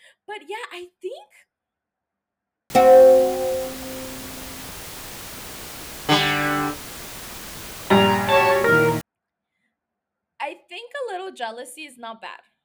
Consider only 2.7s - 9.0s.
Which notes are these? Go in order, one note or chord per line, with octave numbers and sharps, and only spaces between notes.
C4 F#4
D3 G3
A#1 G2 G3 A#5
F#4 G4 C#5 A5
A#2 D#3 E3 A#4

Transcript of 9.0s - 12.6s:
I think a little jealousy is not bad.